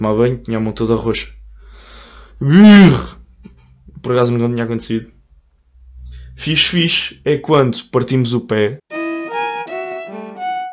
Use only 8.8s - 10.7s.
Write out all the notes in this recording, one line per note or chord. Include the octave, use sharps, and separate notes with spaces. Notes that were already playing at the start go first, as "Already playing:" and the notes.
E4 D#5
A#4 G#5
F#4 E5
G3 A3
F#5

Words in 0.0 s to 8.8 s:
tomar banho, tinha a mão toda roxa. Por acaso nunca tinha acontecido. Fixe, fixe é quando partimos o pé,